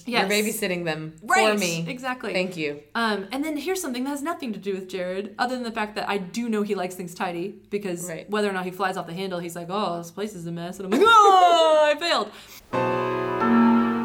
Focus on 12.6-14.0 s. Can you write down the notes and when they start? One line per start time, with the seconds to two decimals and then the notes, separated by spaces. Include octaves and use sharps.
12.73 B2 F#3 E4 G#4 C5 A5
13.40 A#3 A4